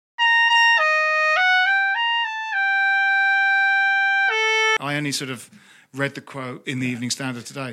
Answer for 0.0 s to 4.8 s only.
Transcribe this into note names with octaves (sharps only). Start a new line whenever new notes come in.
A#5
A#5
D#5
F#5
G5
A#5
A5
G5
A4